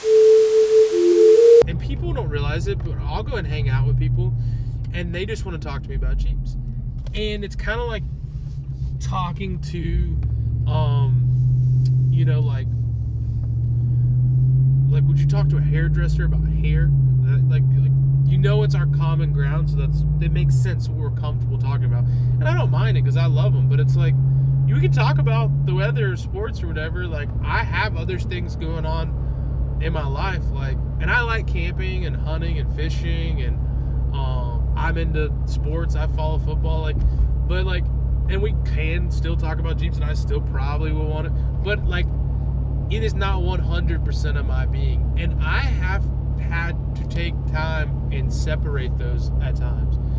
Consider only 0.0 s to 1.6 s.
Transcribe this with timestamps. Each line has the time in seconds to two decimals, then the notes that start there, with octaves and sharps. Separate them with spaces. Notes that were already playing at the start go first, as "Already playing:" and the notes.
0.04 A4
0.91 F4
1.12 A4
1.34 A#4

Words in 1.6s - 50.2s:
And people don't realize it, but I'll go and hang out with people and they just want to talk to me about Jeeps. And it's kind of like talking to um you know like like would you talk to a hairdresser about hair? Like, like you know it's our common ground, so that's it makes sense what we're comfortable talking about. And I don't mind it because I love them, but it's like you can talk about the weather, or sports, or whatever. Like I have other things going on in my life, like, and I like camping and hunting and fishing, and um, I'm into sports. I follow football, like, but like, and we can still talk about Jeeps, and I still probably will want it, but like, it is not 100% of my being, and I have had to take time and separate those at times.